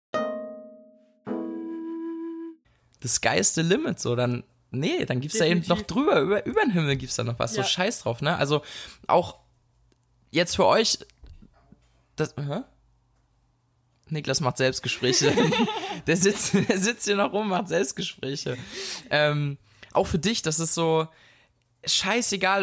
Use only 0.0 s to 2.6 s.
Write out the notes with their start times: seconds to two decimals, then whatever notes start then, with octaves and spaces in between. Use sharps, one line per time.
0.14 A3 A#3 C4 D#5
1.27 G#3 A3 B3 E4